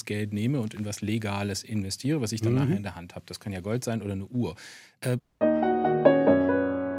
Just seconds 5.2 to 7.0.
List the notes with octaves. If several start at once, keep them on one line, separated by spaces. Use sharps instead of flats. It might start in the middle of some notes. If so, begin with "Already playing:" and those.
D#2 D#4 D#5
F#4 F#5
D#3 F#4 F#5
C#4 C#5
F#2 C#4 C#5
B4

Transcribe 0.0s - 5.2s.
Geld nehme und in was Legales investiere, was ich dann mhm. nachher in der Hand habe. Das kann ja Gold sein oder eine Uhr. Äh,